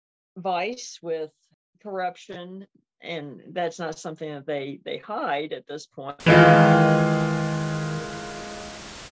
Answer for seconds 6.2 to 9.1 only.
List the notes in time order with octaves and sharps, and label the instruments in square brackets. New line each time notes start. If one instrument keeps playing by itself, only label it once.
[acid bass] D#3 [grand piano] E3 G#3 F4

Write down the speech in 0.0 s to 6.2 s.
vice, with corruption, and that's not something that they they hide at this point.